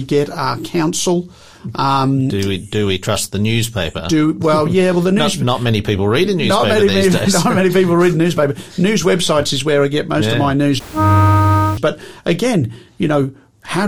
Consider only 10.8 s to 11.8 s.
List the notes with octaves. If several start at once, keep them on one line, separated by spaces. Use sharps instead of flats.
G2 D#4